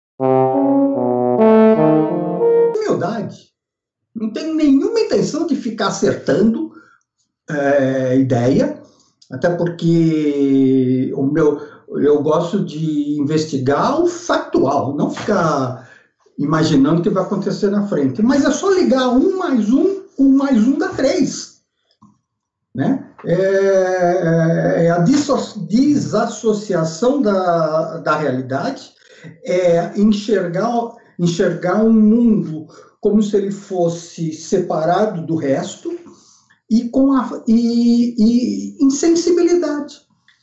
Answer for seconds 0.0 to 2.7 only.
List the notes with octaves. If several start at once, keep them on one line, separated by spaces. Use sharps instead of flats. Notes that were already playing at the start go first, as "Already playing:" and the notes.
C3
C#4
B2
A3
D#3
F3
A#4